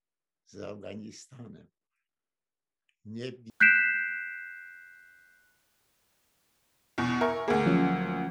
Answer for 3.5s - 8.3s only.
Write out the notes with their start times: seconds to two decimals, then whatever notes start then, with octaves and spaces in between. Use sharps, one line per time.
3.60 F#6 G6 B6 C7 D7 E7
6.98 E2 B2
7.21 A#4 E5 G#5 C#6
7.48 D2 A#3 G#4 G#5
7.66 F3 F#3 C#4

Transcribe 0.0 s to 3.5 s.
z Afganistanem. Nie,